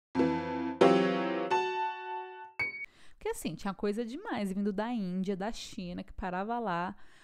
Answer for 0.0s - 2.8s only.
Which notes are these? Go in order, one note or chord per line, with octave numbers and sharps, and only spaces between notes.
F2 E3
E3 F#3 C4 F4 G4 C#5
F#4 A5
C#7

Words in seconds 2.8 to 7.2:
Porque assim, tinha coisa demais vindo da Índia, da China, que parava lá.